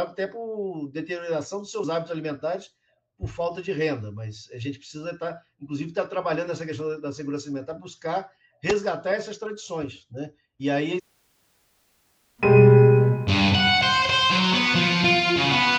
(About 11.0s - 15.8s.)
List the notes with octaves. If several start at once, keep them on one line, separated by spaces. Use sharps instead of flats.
B2 G3 G#3 D#7
G2
F#5
C5
C5
F#3
B3
F3
F4
C#3
B3